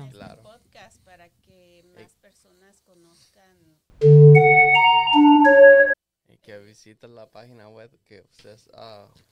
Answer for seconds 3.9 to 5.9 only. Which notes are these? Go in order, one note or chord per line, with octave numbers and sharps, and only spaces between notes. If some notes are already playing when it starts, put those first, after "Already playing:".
D3
F#5
A#5
D4
C#5